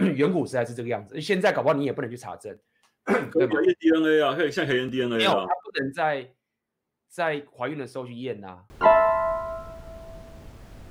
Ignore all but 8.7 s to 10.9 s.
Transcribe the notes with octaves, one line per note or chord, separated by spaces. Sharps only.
E5 A5 B5 C6 F6